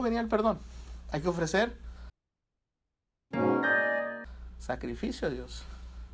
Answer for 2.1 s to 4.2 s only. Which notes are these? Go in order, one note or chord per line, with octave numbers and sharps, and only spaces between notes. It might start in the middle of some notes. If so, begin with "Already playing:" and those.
G#2 B2 A#3 C#4
D5 D#5 G#5 G6 A#6